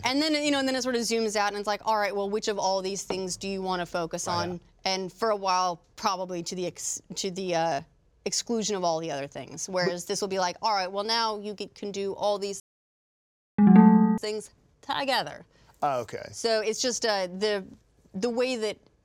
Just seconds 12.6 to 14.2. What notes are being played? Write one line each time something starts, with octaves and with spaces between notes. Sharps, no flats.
G#3
F#3
A3